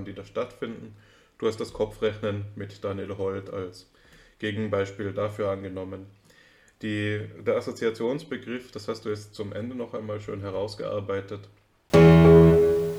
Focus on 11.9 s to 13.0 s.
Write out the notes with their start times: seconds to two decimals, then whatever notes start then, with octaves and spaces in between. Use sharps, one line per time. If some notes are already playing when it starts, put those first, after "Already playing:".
11.93 E2 E3 G#4
12.25 G#4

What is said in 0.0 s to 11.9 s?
die da stattfinden. Du hast das Kopfrechnen mit Daniel Holt als Gegenbeispiel dafür angenommen. Die, der Assoziationsbegriff, das hast du jetzt zum Ende noch einmal schön herausgearbeitet,